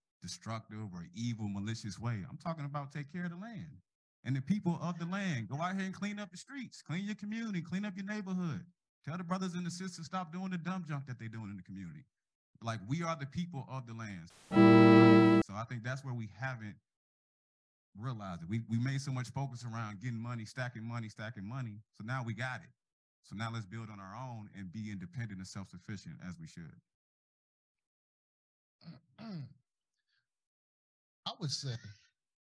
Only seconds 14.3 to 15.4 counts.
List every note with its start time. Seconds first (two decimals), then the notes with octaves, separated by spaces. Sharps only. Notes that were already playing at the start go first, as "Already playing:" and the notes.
14.54 A#2 G3 E4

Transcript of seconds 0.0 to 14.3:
destructive, or evil, malicious way. I'm talking about take care of the land and the people of the land. Go out here and clean up the streets, clean your community, clean up your neighborhood. Tell the brothers and the sisters stop doing the dumb junk that they're doing in the community. Like we are the people of the land.